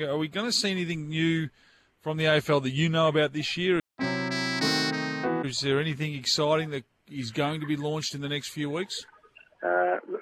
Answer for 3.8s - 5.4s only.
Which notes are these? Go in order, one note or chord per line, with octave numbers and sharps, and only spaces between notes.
C3 F#3 C4 E4
E4
D#3 A3 C4 F#4
D#4
E3 B3 F#4